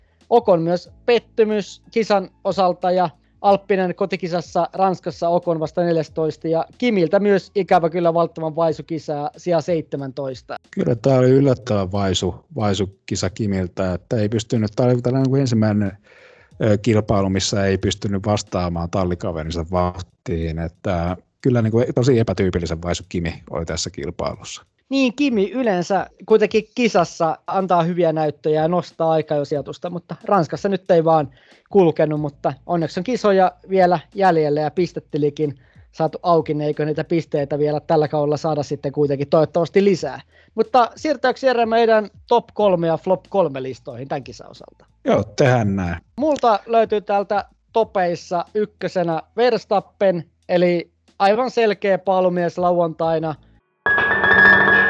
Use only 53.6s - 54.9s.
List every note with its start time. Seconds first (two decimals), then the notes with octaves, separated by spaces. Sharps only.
53.86 G#6
53.98 G#6
54.11 A6
54.24 G#6
54.31 A6
54.38 G#6
54.45 A6
54.53 G#6
54.60 A6
54.68 G#6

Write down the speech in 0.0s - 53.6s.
Okon myös pettymys kisan osalta ja Alppinen kotikisassa Ranskassa Okon vasta 14 ja Kimiltä myös ikävä kyllä valtavan vaisu kisa sija 17. Kyllä tämä oli yllättävän vaisu, vaisu kisa Kimiltä, että ei pystynyt, tämä oli tällainen kuin ensimmäinen kilpailu, missä ei pystynyt vastaamaan tallikaverinsa vahtiin, että kyllä niin kuin tosi epätyypillisen vaisu Kimi oli tässä kilpailussa. Niin, Kimi yleensä kuitenkin kisassa antaa hyviä näyttöjä ja nostaa sijoitusta, mutta Ranskassa nyt ei vaan kulkenut, mutta onneksi on kisoja vielä jäljellä ja pistettelikin saatu auki, niin eikö niitä pisteitä vielä tällä kaudella saada sitten kuitenkin toivottavasti lisää. Mutta siirtääkö Jere meidän top 3 ja flop 3 listoihin tämän kisan osalta? Joo, tehdään näin. Multa löytyy täältä topeissa ykkösenä Verstappen, eli aivan selkeä paalumies lauantaina